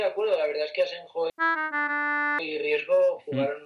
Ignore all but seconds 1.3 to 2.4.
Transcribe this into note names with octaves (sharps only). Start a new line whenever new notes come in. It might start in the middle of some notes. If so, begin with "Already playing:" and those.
E4
D#4
D4
D4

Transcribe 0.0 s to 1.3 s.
de acuerdo. La verdad es que Asenjo